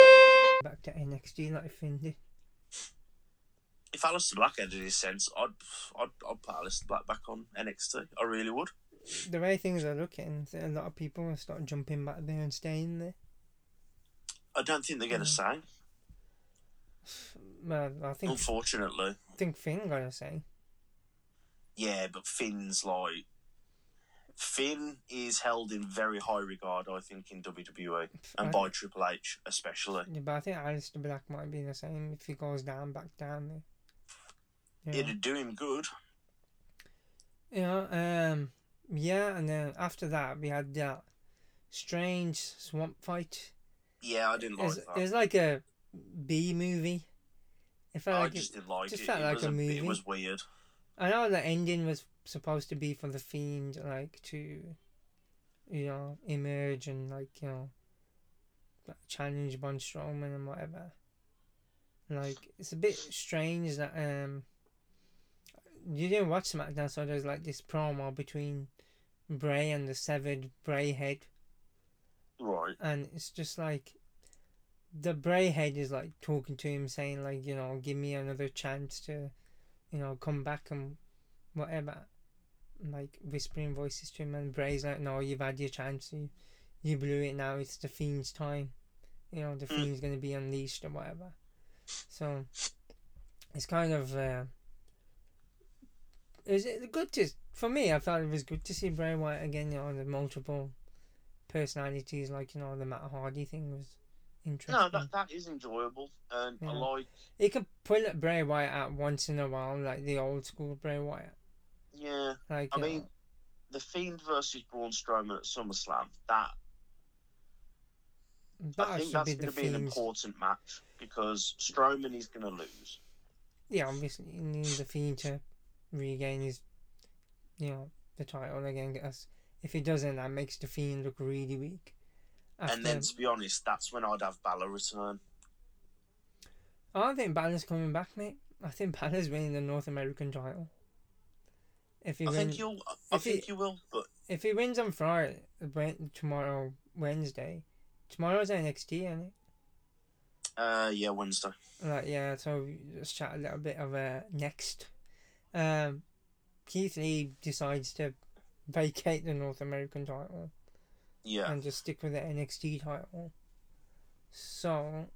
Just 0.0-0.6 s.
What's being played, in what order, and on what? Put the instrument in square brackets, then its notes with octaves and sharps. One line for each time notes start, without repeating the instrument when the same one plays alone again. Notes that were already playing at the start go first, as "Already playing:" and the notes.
Already playing: [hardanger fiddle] C5